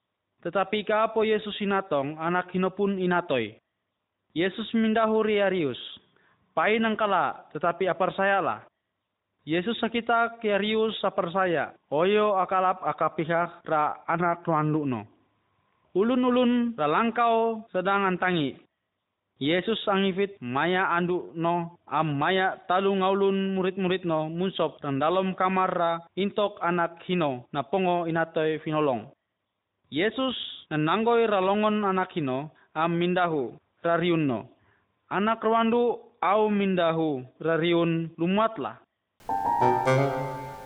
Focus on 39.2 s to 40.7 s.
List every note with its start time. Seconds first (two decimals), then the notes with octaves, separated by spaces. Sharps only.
39.29 G5 A5
39.45 G#5 A#5
39.61 B2 G5 A5
39.86 C3
39.97 C#3